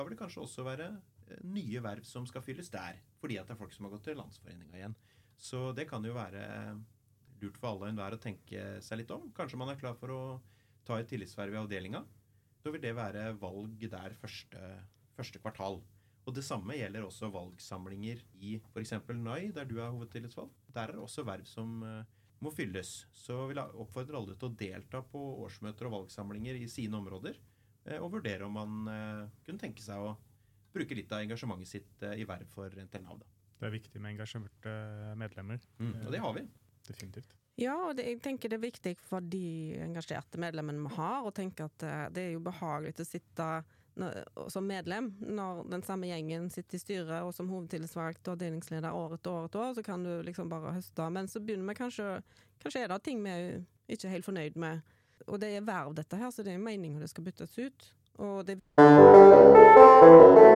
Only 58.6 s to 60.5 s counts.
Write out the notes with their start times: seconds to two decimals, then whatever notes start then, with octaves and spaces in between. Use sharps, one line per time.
58.78 D3
58.98 G2
59.13 G3
59.32 C#2
59.55 A4
59.76 C4
60.01 E3
60.19 F#2
60.36 A3